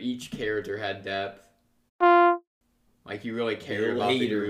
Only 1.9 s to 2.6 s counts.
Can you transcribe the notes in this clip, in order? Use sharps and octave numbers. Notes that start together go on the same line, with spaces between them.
F4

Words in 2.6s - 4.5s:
Like you really cared about the group.